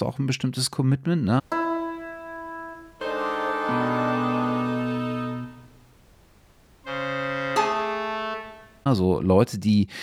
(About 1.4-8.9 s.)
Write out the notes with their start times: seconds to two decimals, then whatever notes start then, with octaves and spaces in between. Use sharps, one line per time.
1.52 E4
3.01 D#3 G#3 D4 D#4 A4 C5
3.69 B2 B3
6.86 C#3 C5
7.56 A3 G#4 G#5 A5